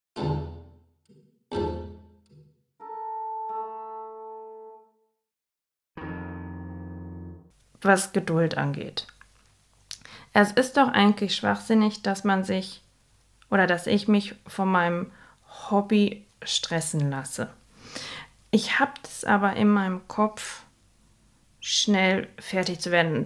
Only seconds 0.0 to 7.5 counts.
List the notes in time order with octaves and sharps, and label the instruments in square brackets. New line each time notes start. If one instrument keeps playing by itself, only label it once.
[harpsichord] B1 E2 D3 A3 F4
E2 G#2 F3 A3
[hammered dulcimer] A4 A#4
A3
[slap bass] F2 D#3